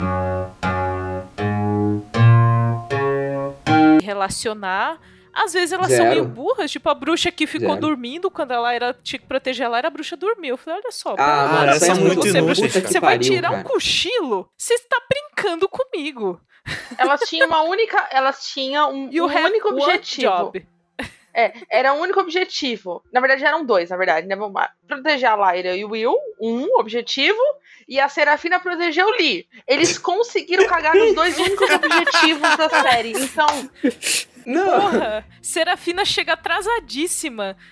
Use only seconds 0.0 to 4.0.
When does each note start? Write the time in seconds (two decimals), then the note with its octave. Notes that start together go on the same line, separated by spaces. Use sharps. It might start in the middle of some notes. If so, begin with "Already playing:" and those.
Already playing: F#2
0.63 F#2
1.38 G#2
2.14 A#2
2.90 C#3
3.67 D#3